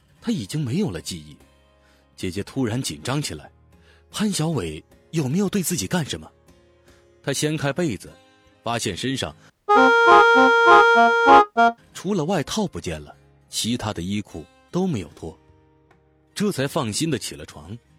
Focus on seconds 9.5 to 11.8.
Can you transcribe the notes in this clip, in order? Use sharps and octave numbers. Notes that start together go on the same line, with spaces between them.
G#4
C4 A#4
F4 G#4
C4
F4 G#4
A#3
C#4 F4 G#4
A#3 A#4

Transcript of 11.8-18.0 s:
除了外套不见了，其他的衣裤都没有脱，这才放心的起了床。